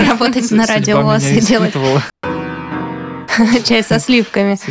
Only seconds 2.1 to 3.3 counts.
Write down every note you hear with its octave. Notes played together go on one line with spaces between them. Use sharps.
E2 C3 D#3 F#3 B4
F2 C3 D#3 F#3 A#3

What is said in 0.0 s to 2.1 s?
работать на радио ВОЗ меня и делать